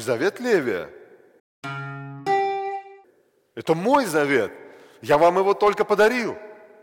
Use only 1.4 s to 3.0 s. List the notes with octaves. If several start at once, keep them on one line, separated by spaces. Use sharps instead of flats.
C#3
G4